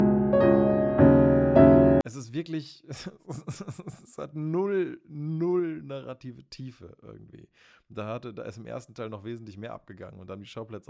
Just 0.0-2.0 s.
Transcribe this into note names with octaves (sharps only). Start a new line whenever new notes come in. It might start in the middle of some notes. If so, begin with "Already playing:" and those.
Already playing: C#2 B2 G#3
C#5
C#2 B2 G#3 D#5
D#2 C#3 F#3 C#4
D#2 C#3 F#3 C#4 E5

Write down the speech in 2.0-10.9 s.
Es ist wirklich, es hat null, null narrative Tiefe irgendwie. Da hatte, da ist im ersten Teil noch wesentlich mehr abgegangen und dann die Schauplätze